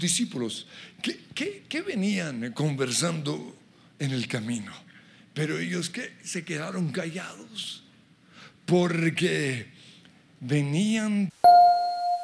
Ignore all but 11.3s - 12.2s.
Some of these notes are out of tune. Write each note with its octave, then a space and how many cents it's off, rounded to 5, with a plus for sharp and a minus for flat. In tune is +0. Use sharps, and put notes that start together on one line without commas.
F5 +20